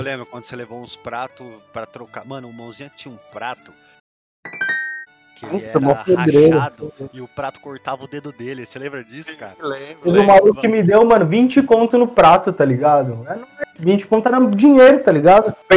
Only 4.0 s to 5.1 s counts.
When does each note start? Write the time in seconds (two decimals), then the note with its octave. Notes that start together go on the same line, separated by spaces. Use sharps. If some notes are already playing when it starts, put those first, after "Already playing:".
4.45 B6
4.53 D7
4.61 G6
4.69 A#6